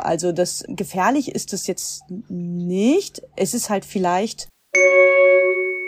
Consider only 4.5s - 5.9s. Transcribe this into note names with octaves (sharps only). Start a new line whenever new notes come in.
F#4 C#5 C#7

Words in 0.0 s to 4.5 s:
Also das gefährlich ist es jetzt nicht. Es ist halt vielleicht.